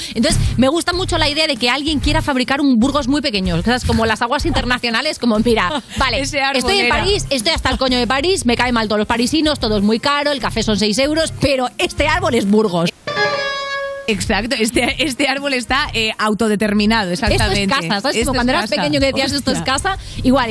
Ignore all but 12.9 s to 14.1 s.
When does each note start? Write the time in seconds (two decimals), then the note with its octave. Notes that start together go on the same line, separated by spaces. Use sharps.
13.08 D5
13.16 G#4
13.25 D5
13.34 C#5